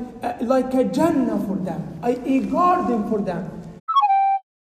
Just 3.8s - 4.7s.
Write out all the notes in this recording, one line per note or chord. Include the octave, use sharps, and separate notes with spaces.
E6
C#6
G#5
G5